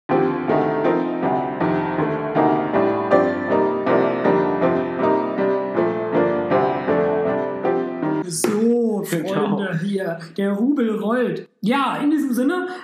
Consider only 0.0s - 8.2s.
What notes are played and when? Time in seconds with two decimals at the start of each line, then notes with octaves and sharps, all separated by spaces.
0.09 D#2 D3 F3 C4 G4
0.48 D2 C3 D#3 A3 D#4
0.84 F3 C4 D#4 A#4
1.22 D2 C3 G3
1.60 F2 C3 D#3
1.98 D#2 D3 A3
2.35 D2 C3 D#3 A#3 D#4
2.73 A2 G3 D4
3.11 G2 F3 C4 G4 D5
3.48 C3 G3 A#3 D#4
3.86 C2 C3 F3 A#3 D4
4.24 F2 D3 G3 A#3 D#4
4.61 F2 C3 F3 C4
4.99 C3 G3 A#3 D#4
5.37 C3 G3 D4
5.74 A#2 F3 A3
6.12 G2 D3 F3 A#3 D4
6.50 D2 C3 G3 C4
6.88 F2 D3 A3 D4 A4
7.25 C3 G3 D4
7.63 F3 C4 G4
8.02 D#3 G3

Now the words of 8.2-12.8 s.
So, Genau. Freunde, hier, der Rubel rollt. Ja, in diesem Sinne